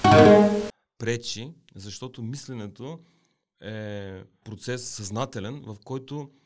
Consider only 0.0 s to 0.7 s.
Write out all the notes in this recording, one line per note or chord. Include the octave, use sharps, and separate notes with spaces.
F#4
D#3
B3
G#3